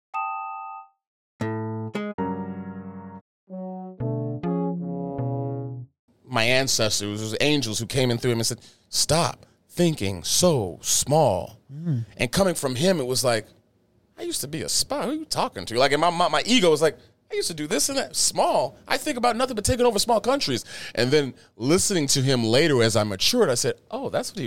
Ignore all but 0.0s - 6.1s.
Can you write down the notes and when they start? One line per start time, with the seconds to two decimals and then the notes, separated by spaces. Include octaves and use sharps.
0.14 G5 A5 D#6 E7
1.41 A2
1.95 G#3
2.18 G2 C#3 F#3 A#4 A#5
3.50 F#3
4.00 B2 D3 A3
4.43 F3 C#4 G#4
4.81 E2 C#3
5.18 B2